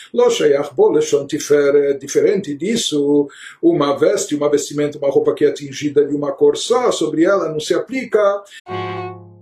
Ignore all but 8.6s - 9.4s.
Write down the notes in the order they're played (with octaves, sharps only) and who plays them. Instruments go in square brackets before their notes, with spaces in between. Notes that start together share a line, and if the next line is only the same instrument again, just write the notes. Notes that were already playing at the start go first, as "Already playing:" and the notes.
[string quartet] G#2 F3 G#3 [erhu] F#4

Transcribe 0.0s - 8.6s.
לא שייך בו לשון תפארת, diferente disso, uma veste, uma vestimenta, uma roupa que é tingida de uma cor só, sobre ela não se aplica